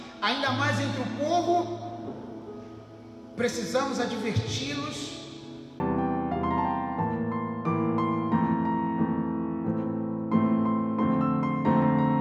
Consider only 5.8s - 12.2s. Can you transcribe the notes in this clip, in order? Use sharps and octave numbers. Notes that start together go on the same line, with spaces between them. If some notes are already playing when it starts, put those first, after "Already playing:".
Already playing: E2 C3 G3 A5
G5
E2 C3 G3 F5
C6
A#5
A5
G5
A2 E3 A#3 A5
C6
A2 E3 A#3 D6
C6
F2 E3 A3 A#5
A#5
F2 E3 A3
A2 E3 A3 C4
A2 E3 A3 C4 C6
C6
F2 D3 A3 C4 C6
E6
C6
F2 D3 A3 C4 A#5
A#5
A#5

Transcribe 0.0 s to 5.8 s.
ainda mais entre o povo, precisamos adverti-los